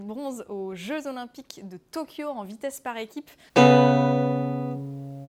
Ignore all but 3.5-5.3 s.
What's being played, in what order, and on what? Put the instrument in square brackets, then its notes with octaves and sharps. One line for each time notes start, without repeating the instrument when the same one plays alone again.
[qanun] C#3 A4 B4 [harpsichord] B3